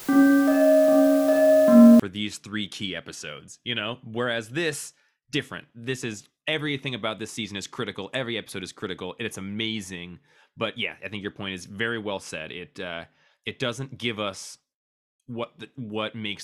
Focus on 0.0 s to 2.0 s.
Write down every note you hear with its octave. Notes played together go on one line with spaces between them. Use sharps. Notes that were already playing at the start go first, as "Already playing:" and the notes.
C#4
D#5
C#4
D#5
A#3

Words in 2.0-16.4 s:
for these three key episodes, you know? Whereas this, different. This is everything about this season is critical. Every episode is critical, and it's amazing. But yeah, I think your point is very well said. It uh, it doesn't give us what the, what makes